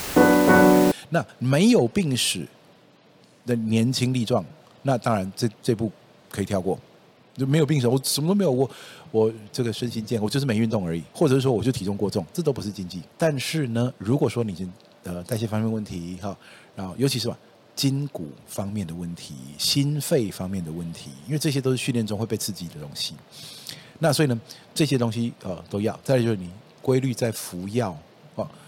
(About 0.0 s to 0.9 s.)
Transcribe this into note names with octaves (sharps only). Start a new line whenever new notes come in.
F#3 B3 D4 F#4 B4
F#3 B3 D4 F#4 B4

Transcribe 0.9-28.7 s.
那没有病史的年轻力壮，那当然这这步可以跳过。就没有病史，我什么都没有，我我这个身心健，我就是没运动而已，或者是说我就体重过重，这都不是禁忌。但是呢，如果说你是呃代谢方面问题哈，然后尤其是吧筋骨方面的问题、心肺方面的问题，因为这些都是训练中会被刺激的东西。那所以呢，这些东西呃都要。再来就是你规律在服药啊，